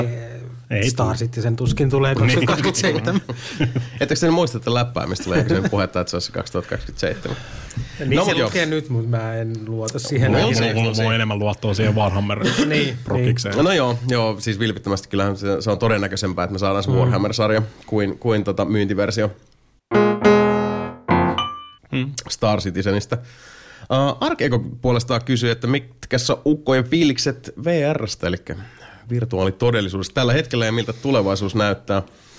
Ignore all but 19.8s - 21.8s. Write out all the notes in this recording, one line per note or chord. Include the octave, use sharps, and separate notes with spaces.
A#2 G#3
E1 G#3
F#1 F2
D6 F#7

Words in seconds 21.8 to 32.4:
Star Citizenistä. Uh, Arkeko puolestaan kysyy, että mitkä on ukkojen fiilikset VRstä, eli virtuaalitodellisuudesta tällä hetkellä ja miltä tulevaisuus näyttää.